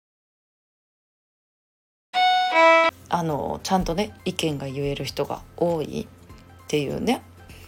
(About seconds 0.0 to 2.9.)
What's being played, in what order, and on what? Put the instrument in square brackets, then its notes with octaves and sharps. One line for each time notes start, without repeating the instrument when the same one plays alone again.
[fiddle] F#5
E4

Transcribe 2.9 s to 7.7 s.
あのちゃんとね意見が言える人が多いっていうね